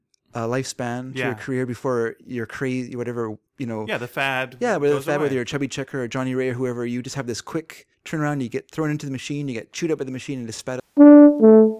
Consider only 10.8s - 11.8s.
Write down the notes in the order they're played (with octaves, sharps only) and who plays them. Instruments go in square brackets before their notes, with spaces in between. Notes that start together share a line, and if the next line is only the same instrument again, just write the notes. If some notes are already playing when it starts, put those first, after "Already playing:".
[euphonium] D4
A3